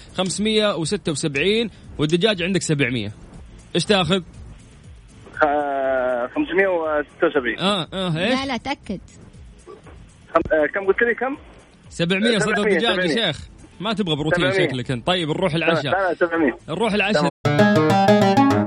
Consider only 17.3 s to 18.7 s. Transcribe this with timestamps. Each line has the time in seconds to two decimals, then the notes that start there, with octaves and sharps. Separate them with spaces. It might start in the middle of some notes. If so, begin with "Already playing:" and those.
17.45 D3
17.59 G#3
17.76 D#3
17.90 G3
18.08 G#3
18.21 G3
18.37 C#4
18.50 G#2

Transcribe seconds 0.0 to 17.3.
576 والدجاج عندك 700 إيش تاخذ؟ خ- 576 آه آه لا إيش؟ لا تأكد خم... آه، كم قلت لي كم؟ 700 صدر 700 دجاج يا 700. شيخ ما تبغى بروتين 700. شكلك أنت طيب نروح لا العشاء لا 700 نروح العشاء.